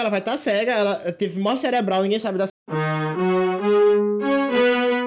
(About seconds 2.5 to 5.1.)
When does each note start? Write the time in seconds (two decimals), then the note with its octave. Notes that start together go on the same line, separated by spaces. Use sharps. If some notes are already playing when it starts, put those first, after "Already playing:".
2.71 D#3 D#4
3.17 F#3 F#4
3.61 G#3 G#4
4.22 C#4 C#5
4.52 B3 B4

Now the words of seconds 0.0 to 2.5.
ela vai estar cega, ela teve morte cerebral, ninguém sabe das